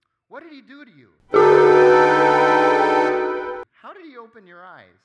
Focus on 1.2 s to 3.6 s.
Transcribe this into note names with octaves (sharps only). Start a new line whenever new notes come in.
D3 D#4 F#4 G#4 A4 B4 G5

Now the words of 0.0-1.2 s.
What did he do to you?